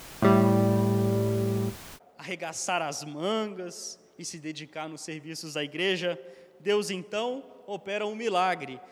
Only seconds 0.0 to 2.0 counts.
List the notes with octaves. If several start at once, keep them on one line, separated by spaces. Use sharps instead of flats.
A2 G3